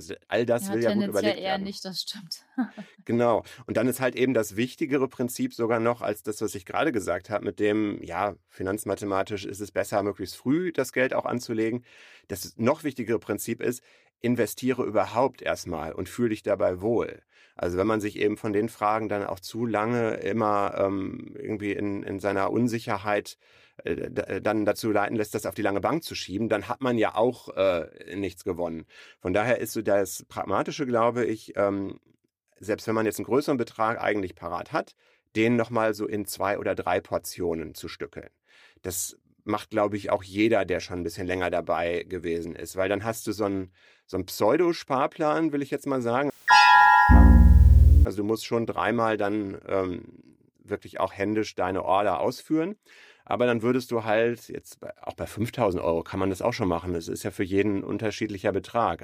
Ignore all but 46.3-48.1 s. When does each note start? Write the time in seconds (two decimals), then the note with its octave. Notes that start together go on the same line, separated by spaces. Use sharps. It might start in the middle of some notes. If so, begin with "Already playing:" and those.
46.48 G#5 A5 B5 F6 G#6 A#6
47.09 A#1 D#2